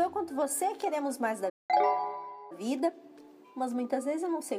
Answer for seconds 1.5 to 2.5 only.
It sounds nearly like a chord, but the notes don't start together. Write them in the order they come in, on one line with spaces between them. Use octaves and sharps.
F#5 G#5 D5 G#4 B5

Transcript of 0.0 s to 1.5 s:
eu quanto você queremos mais da